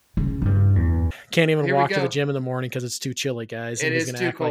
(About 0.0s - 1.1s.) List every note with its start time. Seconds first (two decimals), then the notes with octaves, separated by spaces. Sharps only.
0.17 C#3
0.42 G#2
0.45 G2
0.76 E2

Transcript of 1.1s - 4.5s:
Can't even walk to the gym in the morning because it's too chilly, guys. it And he's gonna too act cold.